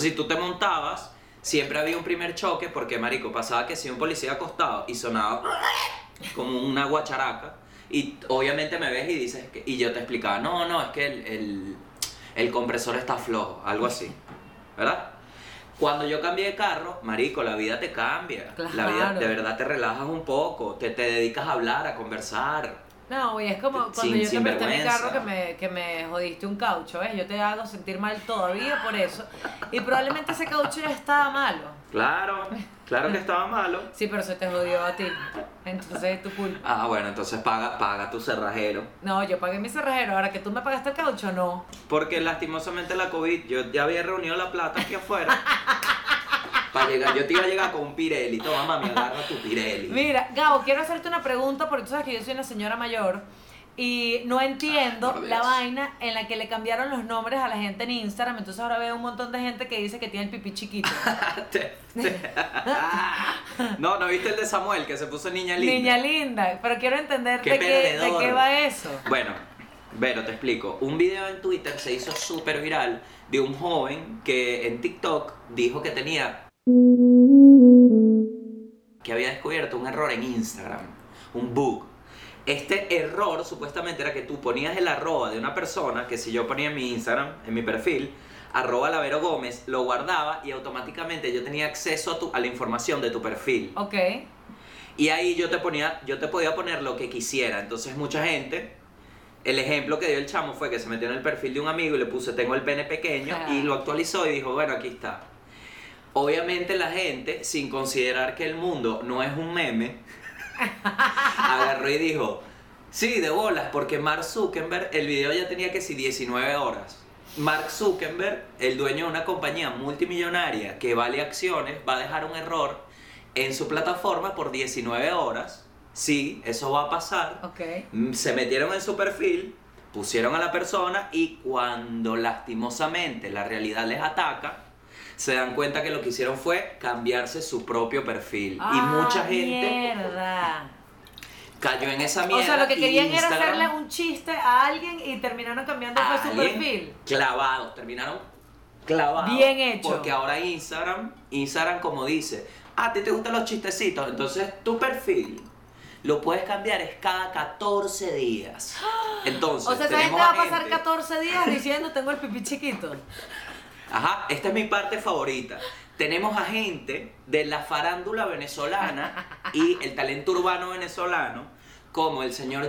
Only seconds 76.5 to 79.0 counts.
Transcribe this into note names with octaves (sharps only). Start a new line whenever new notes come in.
B3
B3
C#4
B3
A3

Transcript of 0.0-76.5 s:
si tú te montabas, siempre había un primer choque porque, marico, pasaba que si un policía acostado y sonaba como una guacharaca y obviamente me ves y dices que, y yo te explicaba, no, no, es que el, el, el compresor está flojo, algo así, ¿verdad? Cuando yo cambié de carro, marico, la vida te cambia. La vida Claro. de verdad te relajas un poco, te, te dedicas a hablar, a conversar. No, güey, es como cuando Sin- yo te presté mi carro que me, que me jodiste un caucho, ¿ves? Yo te hago sentir mal todavía por eso. Y probablemente ese caucho ya estaba malo. Claro, claro que estaba malo. Sí, pero se te jodió a ti. Entonces es tu culpa. Ah, bueno, entonces paga, paga tu cerrajero. No, yo pagué mi cerrajero. Ahora que tú me pagaste el caucho, no. Porque lastimosamente la COVID, yo ya había reunido la plata aquí afuera. Para llegar, yo te iba a llegar con un Pirelli. Toma, mami, agarra tu Pirelli. Mira, Gabo, quiero hacerte una pregunta porque tú sabes que yo soy una señora mayor y no entiendo Dios. la vaina en la que le cambiaron los nombres a la gente en Instagram. Entonces ahora veo un montón de gente que dice que tiene el pipí chiquito. No, ¿no viste el de Samuel que se puso niña linda? Niña linda, pero quiero entender Qué de qué, de qué va eso. Bueno, Vero, te explico. Un video en Twitter se hizo súper viral de un joven que en TikTok dijo que tenía,